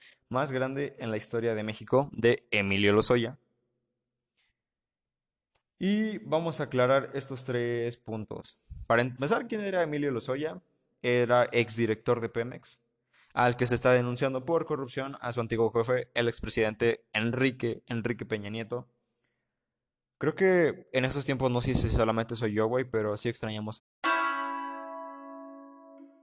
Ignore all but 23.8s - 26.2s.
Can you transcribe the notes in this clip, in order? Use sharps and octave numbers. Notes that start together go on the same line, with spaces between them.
C#4 E4 G6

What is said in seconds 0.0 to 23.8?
más grande en la historia de México de Emilio Lozoya. Y vamos a aclarar estos tres puntos. Para empezar, ¿quién era Emilio Lozoya? Era exdirector de Pemex, al que se está denunciando por corrupción a su antiguo jefe, el expresidente Enrique, Enrique Peña Nieto, Creo que en estos tiempos no sé si solamente soy yo, güey, pero sí extrañamos